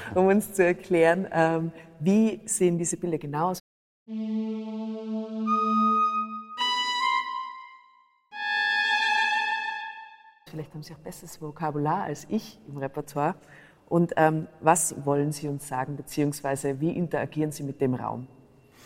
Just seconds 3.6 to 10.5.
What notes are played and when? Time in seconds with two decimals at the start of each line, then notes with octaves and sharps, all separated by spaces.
4.06 A3
5.47 D#6
6.59 B5 F#7
7.00 C6
8.36 G#5 A5